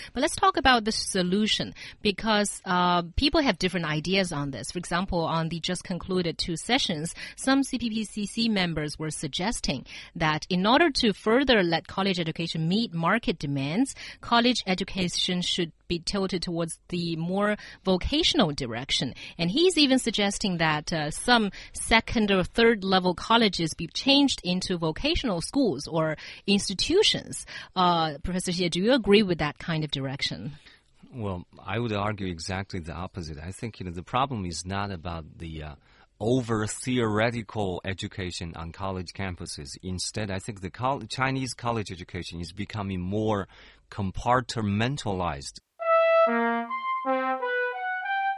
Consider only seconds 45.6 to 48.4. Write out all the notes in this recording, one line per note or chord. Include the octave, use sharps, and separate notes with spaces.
E5
A#3
C6
C4
B4
F#5
G5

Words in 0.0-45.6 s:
But let's talk about the solution because uh, people have different ideas on this. For example, on the just concluded two sessions, some CPPCC members were suggesting that in order to further let college education meet market demands, college education should be tilted towards the more vocational direction. And he's even suggesting that uh, some second or third level colleges be changed into vocational schools or institutions. Uh, Professor Xie, do you agree with that kind of direction? Well, I would argue exactly the opposite. I think you know the problem is not about the uh, over theoretical education on college campuses. Instead, I think the Chinese college education is becoming more compartmentalized.